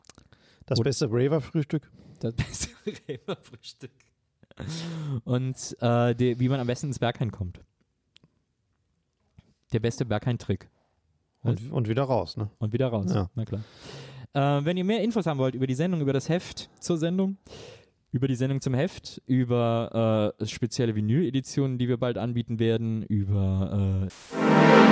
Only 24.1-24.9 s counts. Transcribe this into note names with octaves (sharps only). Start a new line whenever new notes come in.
D#3 E3 G3 A3 C4 A#4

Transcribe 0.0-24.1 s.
Das beste Braver-Frühstück. Das beste Rewe-Frühstück. Und äh, die, wie man am besten ins Berghain kommt. Der beste Berghain-Trick. Und, und wieder raus, ne? Und wieder raus. Ja. Na klar. Äh, wenn ihr mehr Infos haben wollt über die Sendung, über das Heft zur Sendung, über die Sendung zum Heft, über äh, spezielle Vinyl-Editionen, die wir bald anbieten werden, über,